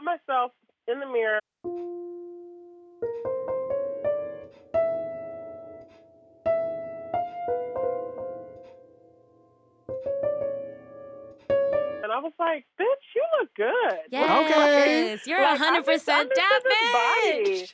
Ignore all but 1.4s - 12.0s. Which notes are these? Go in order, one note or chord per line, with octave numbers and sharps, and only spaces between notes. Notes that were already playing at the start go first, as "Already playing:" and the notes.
F4
A#4
C5
C5
C#5
D5
E5
E5
F5
B4
C5
B4
C5
C5
C#5
D5
C#5
C#5
D5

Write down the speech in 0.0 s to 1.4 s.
myself in the mirror